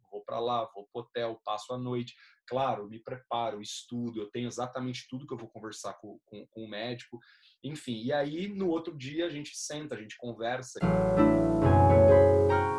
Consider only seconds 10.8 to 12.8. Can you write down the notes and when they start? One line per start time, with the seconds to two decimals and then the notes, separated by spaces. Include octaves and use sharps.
10.81 A1 F#3 F5
11.17 A3 D4 E4
11.61 C#2 F#2 B2 C4 G#5
11.89 A3 B3 C#5
12.08 G#4 C5 B5
12.49 G5 A#5 C#6 F6 F#6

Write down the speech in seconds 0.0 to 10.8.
vou para lá, vou para o hotel, passo a noite. Claro, me preparo, estudo, eu tenho exatamente tudo que eu vou conversar com, com, com o médico. Enfim, e aí no outro dia a gente senta, a gente conversa,